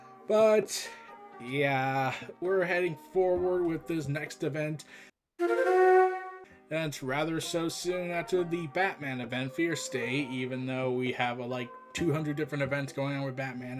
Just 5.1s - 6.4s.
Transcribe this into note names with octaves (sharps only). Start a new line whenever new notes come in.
F4
A#4
C5
F#4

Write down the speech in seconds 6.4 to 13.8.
And it's rather so soon after the Batman event, Fear State, even though we have a like 200 different events going on with Batman.